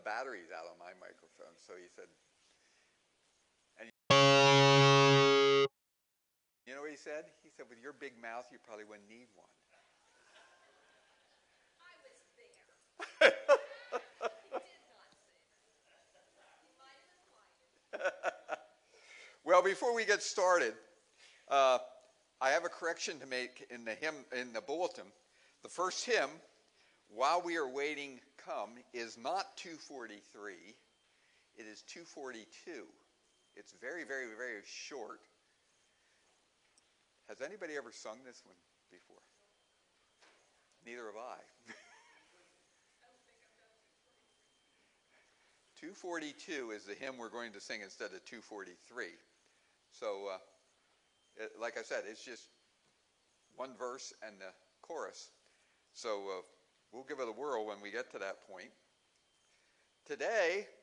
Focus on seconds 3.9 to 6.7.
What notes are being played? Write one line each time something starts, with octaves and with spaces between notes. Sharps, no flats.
G#4 C#5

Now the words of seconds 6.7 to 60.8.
you know what he said? He said, with your big mouth, you probably wouldn't need one. I was there. he did not say that. He might have implied it. Well, before we get started, uh, I have a correction to make in the hymn in the bulletin. The first hymn, "While We Are Waiting, Come," is not 243. It is 242. It's very, very, very short. Has anybody ever sung this one before? Neither have I. 242 is the hymn we're going to sing instead of 243. So, uh, it, like I said, it's just one verse and the chorus. So uh, we'll give it a whirl when we get to that point. Today